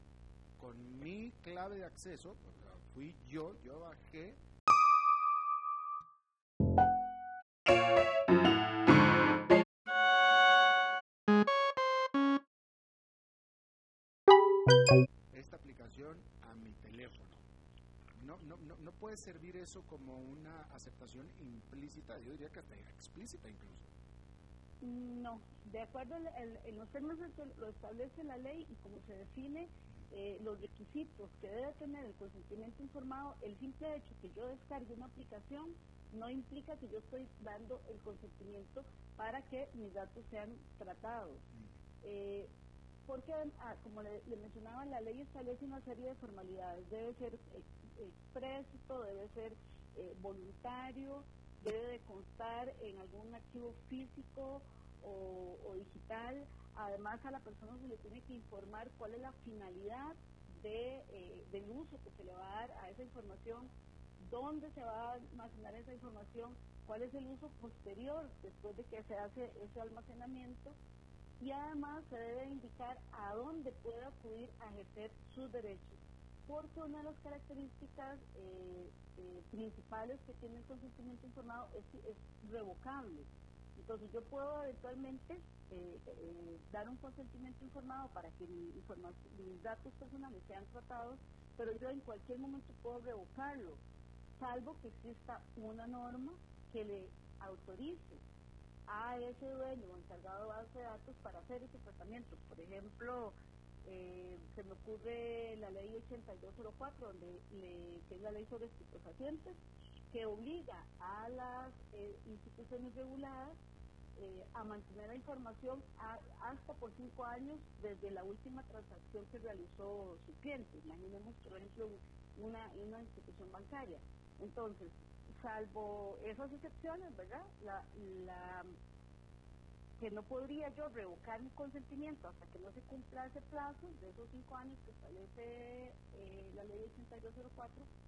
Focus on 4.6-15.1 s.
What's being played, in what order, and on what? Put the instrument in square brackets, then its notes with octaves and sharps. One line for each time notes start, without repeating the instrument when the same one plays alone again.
[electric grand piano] D6 D#6
[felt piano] F1
F#5
[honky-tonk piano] A#2 C#5 F5 D7 E7 F7
C#5 E5
F#2 F3
A2 F#5 F7
F2 G#2 D3 C#6
F3 G#3 C#5 A5 C7
[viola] C#5 F#5
[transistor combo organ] G#3
C#5
C5
C#4
[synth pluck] G4 G#4 B5
C3 B4 G6
C3 C#5 D#7